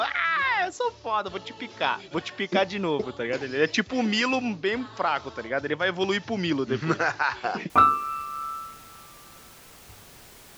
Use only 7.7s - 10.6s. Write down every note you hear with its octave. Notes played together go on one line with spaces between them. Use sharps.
D6 E6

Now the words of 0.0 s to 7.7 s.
Ah, eu sou foda, vou te picar. Vou te picar de novo, tá ligado? Ele é tipo o Milo bem fraco, tá ligado? Ele vai evoluir pro Milo depois.